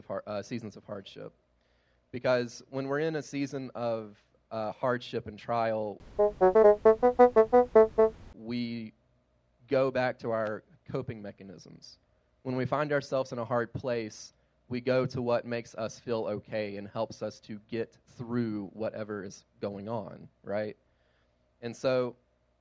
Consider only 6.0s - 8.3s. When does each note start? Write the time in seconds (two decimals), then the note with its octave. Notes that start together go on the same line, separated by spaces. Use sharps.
6.19 G#3
6.41 F#3
6.55 A3
6.64 G#3
6.85 A3
7.03 B3
7.19 B3
7.36 A3
7.53 B3
7.75 A3
7.98 A3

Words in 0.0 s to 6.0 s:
har- uh, seasons of hardship. Because when we're in a season of uh, hardship and trial,